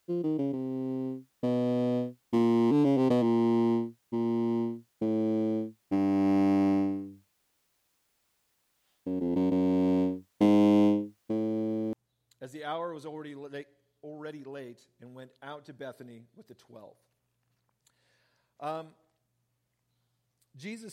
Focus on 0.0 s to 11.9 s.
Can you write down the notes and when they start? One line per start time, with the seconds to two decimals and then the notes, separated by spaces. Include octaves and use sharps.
0.09 F3
0.24 D#3
0.38 C#3
0.53 C3
1.43 B2
2.33 A#2
2.72 D3
2.85 C#3
2.97 C3
3.10 B2
3.22 A#2
4.13 A#2
5.02 A2
5.92 G2
9.06 F#2
9.21 F2
9.36 F#2
9.51 F#2
10.41 G#2
11.30 A2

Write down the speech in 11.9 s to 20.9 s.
as the hour was already late, already late, and went out to Bethany with the twelve. Um, Jesus